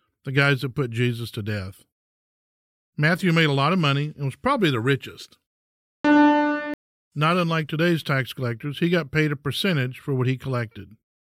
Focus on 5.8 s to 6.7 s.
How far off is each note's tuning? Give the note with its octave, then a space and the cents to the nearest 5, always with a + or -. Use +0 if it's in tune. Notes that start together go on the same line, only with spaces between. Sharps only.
D4 +10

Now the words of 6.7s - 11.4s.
Not unlike today's tax collectors, he got paid a percentage for what he collected.